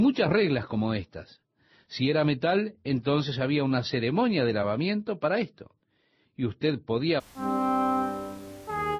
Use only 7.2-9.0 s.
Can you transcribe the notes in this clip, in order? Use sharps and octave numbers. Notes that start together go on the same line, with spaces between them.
G2 G3 C4
D#2 G#4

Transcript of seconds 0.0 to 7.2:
muchas reglas como estas. Si era metal, entonces había una ceremonia de lavamiento para esto, y usted podía